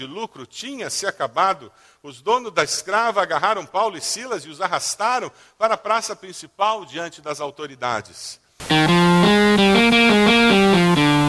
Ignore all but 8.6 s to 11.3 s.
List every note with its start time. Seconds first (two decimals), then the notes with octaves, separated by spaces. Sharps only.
8.71 D#3
8.88 F3
9.23 G#3
9.58 G3
9.74 A#3
9.92 A#3
10.09 G#3
10.26 A#3
10.50 G3
10.73 F3
10.97 D3